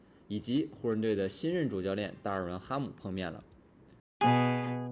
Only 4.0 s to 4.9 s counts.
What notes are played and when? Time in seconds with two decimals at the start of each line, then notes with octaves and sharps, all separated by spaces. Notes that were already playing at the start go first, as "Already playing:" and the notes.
4.21 B2 G#4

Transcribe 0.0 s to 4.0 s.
以及湖人队的新任主教练达尔文·哈姆碰面了。